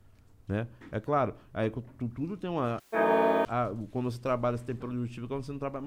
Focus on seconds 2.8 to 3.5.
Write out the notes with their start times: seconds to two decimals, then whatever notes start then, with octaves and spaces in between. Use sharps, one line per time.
2.93 F#2 E3 A3 D#4